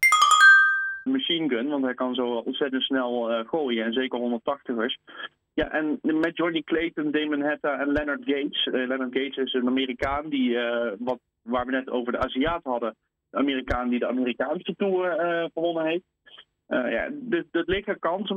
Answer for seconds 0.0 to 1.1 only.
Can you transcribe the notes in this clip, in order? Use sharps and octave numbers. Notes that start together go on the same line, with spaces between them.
C7
D#6
D6
D#6
G6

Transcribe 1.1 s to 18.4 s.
machine gun. Want hij kan zo ontzettend snel gooien. En zeker 180ers. Ja, en met Johnny Clayton, Damon Hetta en Leonard Gates. Leonard Gates is een Amerikaan die, wat, waar we net over de Aziat hadden. De Amerikaan die de Amerikaanse Tour gewonnen heeft. Uh, ja, dus dat liggen kansen,